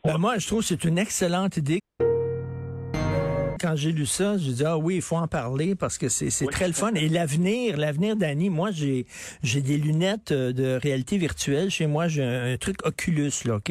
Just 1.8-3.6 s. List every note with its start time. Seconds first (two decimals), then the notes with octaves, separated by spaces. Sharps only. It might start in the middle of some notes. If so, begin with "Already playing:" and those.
2.00 F#2 C3 C4 A#4
2.94 G1 D#3 C7
3.12 C3 C4 D4 C#5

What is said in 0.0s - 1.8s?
Ben, moi, je trouve que c'est une excellente idée.